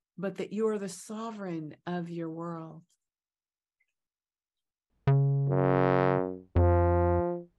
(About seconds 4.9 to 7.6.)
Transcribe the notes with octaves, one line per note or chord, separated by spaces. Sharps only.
C#3
F#2
F2 F3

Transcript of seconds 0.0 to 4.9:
but that you are the sovereign of your world.